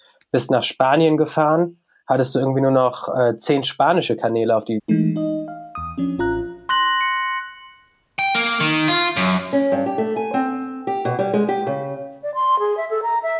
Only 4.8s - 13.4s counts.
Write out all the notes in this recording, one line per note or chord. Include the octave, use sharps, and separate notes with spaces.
E3 G#3 A3 D#4
D#4 D#5
F5
E2 D#6
F3 C#4 D4
A1 F4 A#5 F#6
C6 F#6 A#6 F#7
C#7
G5
A#3
D#3
F4
F#2
C#4
G2
G4
A3
G#5
C4
G4
B2
G3
G#3
G4
C#3
D5
C6
G#4
E5
A4
A#5
E5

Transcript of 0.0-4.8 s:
Bist nach Spanien gefahren, hattest du irgendwie nur noch äh, zehn spanische Kanäle, auf die